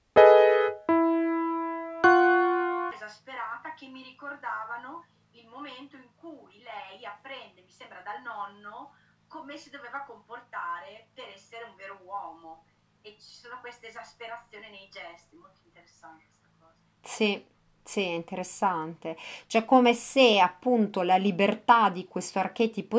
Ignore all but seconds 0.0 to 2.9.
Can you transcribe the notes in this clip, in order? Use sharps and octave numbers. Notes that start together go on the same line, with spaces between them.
G#4 A4 B4 D#5 G#5
E4
F4 F#5 C#6 F#6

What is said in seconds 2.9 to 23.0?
esasperata che mi ricordavano il momento in cui lei apprende, mi sembra dal nonno, come si doveva comportare per essere un vero uomo. E ci sono queste esasperazioni nei gesti, molto interessante questa cosa. Sì, sì, è interessante. Cioè come se appunto la libertà di questo archetipo